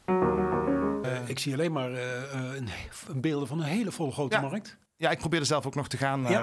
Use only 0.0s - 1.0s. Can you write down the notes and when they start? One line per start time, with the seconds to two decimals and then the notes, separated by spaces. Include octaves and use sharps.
0.08 F#3
0.22 D#2
0.38 F#3
0.52 D#2
0.67 C#4
0.82 G#3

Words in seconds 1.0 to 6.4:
want eh, ik zie alleen maar eh, eh, een, een beelden van een hele volle grote Ja. markt. Ja, ik probeerde zelf ook nog te gaan naar Ja.